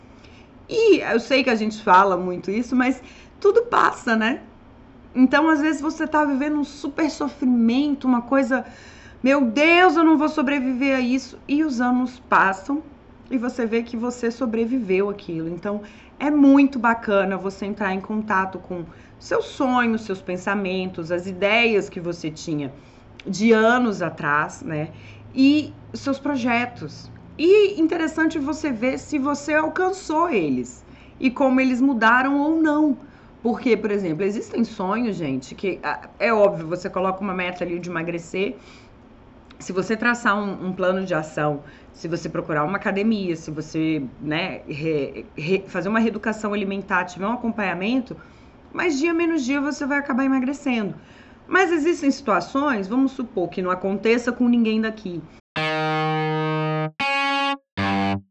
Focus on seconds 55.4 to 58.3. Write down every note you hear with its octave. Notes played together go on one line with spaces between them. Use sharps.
D#3
C#4
G2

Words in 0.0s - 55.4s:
E eu sei que a gente fala muito isso, mas tudo passa, né? Então, às vezes você está vivendo um super sofrimento, uma coisa, meu Deus, eu não vou sobreviver a isso, e os anos passam e você vê que você sobreviveu aquilo. Então, é muito bacana você entrar em contato com seus sonhos, seus pensamentos, as ideias que você tinha de anos atrás, né? E seus projetos. E interessante você ver se você alcançou eles e como eles mudaram ou não. Porque, por exemplo, existem sonhos, gente, que ah, é óbvio, você coloca uma meta ali de emagrecer se você traçar um, um, plano de ação, se você procurar uma academia, se você né, re, re, fazer uma reeducação alimentar, tiver um acompanhamento, mais dia menos dia você vai acabar emagrecendo. Mas existem situações, vamos supor que não aconteça com ninguém daqui.